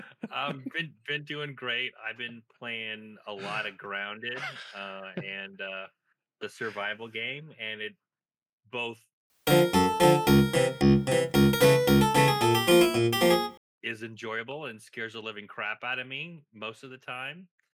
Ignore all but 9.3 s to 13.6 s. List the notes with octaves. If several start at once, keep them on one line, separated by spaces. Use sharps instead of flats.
D3 F3 A#4
F#2 A4
D3 F3 A4
C#2 A#4
C3 E3
C#2
C3 E3
C#2 A#4
A#4
C#3 E3 A3 B4
C#2 A#4
A4
C#3 E3 A3 A4
G#4
A#2 A4
G4
F3 A#3 F4
E4
A#2
G4
F3 A#3
G#4